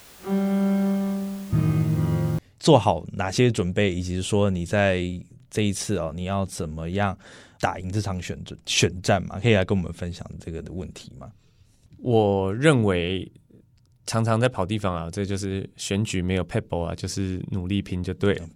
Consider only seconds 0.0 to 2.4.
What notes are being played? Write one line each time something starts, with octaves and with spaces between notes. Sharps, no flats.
F#3 G3
F#2 A2 D#3 E3 D#4
F2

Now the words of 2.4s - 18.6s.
做好哪些准备，以及说你在这一次哦，你要怎么样打赢这场选选战嘛？可以来跟我们分享这个的问题吗？我认为。常常在跑地方啊，这就是选举没有 p e b l e 啊，就是努力拼就对了。